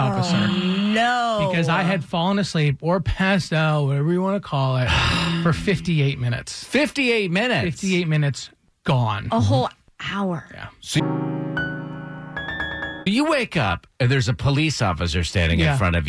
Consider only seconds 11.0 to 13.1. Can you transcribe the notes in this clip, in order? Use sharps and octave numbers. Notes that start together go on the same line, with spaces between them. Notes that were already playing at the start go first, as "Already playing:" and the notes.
Already playing: C3 D#3 F#3 C#4
F#6
G#6
A6
G#6
A6
G#6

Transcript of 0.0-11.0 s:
officer oh. No. because I had fallen asleep or passed out, whatever you want to call it, for 58 minutes. 58 minutes. 58 minutes gone. a mm-hmm. whole hour. So